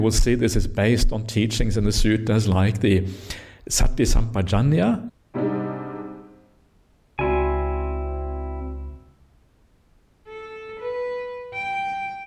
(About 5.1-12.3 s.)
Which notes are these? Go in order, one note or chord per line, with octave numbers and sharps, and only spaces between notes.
G#2 C3 G3 G#3 D4 D#4
C#2 C4 E4 F#4 D5 G#5 C6
A4
B4
G5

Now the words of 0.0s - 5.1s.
will see this is based on teachings in the suttas like the Sati Sampajañña,